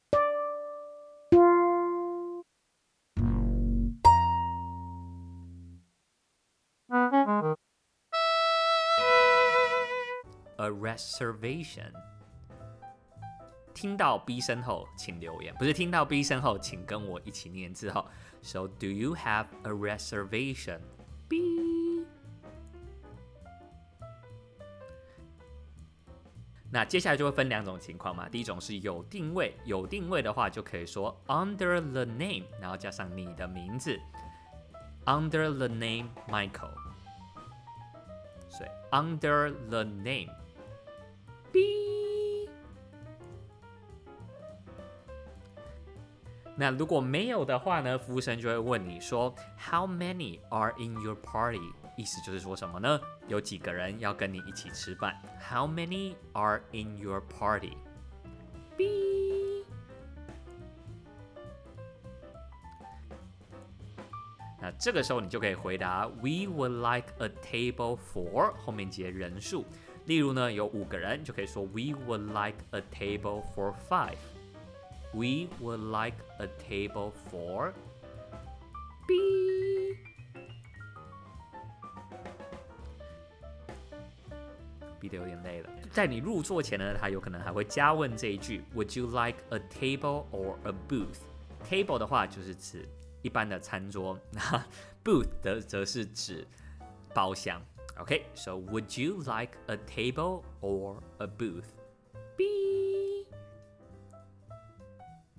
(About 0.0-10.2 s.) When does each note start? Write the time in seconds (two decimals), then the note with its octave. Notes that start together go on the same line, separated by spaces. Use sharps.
0.13 D5
1.32 F4
3.17 F#1 A#2
4.05 F2 A#5
6.92 B3
7.13 C#4
7.27 G#3
7.42 D#3
8.14 E5
9.02 B4